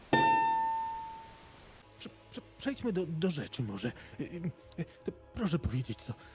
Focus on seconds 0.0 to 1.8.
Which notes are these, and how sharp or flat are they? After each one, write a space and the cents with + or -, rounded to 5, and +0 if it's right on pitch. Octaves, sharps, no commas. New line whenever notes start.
A5 +40